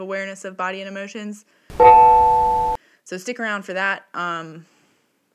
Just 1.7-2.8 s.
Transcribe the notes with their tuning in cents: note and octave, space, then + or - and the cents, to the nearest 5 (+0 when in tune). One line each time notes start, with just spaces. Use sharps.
B4 -10 F#5 -30 A5 +0